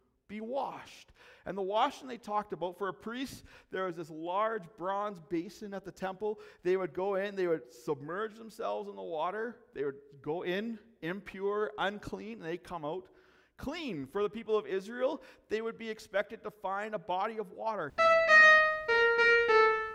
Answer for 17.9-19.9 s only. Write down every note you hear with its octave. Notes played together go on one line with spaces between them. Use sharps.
E5
D#5
A#4
A#4
A4